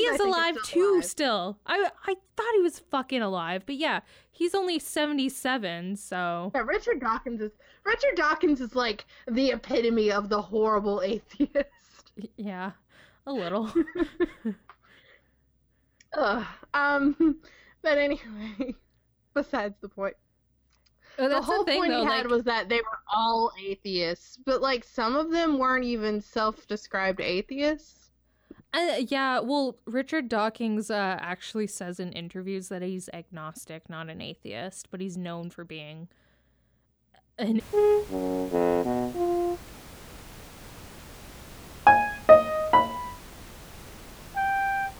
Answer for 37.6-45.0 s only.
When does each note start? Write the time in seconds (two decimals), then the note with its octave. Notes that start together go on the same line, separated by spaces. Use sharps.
37.73 G#4
38.10 F#2
38.51 F2
38.85 B2
39.15 F4
41.87 G#5
42.29 D#5
42.73 B5
44.36 G5